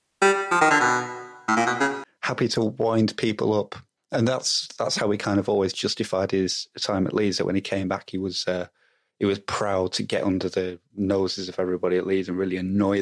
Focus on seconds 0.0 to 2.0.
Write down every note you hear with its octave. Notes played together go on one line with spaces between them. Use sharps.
G3
F3
D#3
D3
B2
A2
A#2
B2
C#3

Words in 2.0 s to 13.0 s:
Happy to wind people up and that's that's how he kind of always justified his time at Leeds. That when he came back, he was uh, he was proud to get under the noses of everybody at Leeds and really annoy